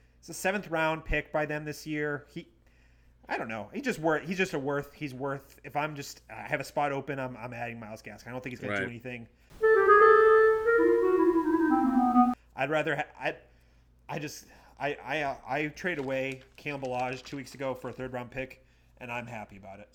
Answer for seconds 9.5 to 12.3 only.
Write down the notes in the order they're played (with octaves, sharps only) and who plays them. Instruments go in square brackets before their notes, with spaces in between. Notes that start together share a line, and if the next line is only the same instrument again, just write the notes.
[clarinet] A4
G4
G#4
A4
A#4
E4
F4
F#4
E4
F4
E4
D#4
E4
D#4
C4
A#3
B3
B3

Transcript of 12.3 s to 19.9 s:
I'd rather. Ha- I I just I I uh, I trade away Cam Ballage two weeks ago for a third round pick, and I'm happy about it.